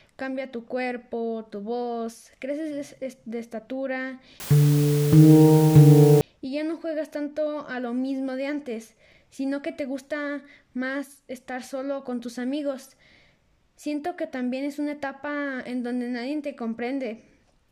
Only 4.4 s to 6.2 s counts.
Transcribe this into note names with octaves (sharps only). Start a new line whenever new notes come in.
D3
D#3
D3